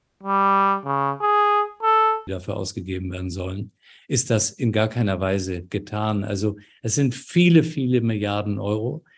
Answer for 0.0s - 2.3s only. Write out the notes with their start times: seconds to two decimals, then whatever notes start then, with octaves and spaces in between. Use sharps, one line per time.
0.23 G3
0.85 C#3
1.22 G#4
1.83 A4